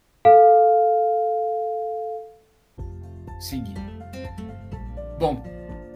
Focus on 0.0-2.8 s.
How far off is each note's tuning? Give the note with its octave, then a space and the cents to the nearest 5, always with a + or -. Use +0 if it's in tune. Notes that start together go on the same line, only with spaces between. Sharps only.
A4 -5 F5 +5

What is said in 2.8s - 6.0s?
seguir. Bom,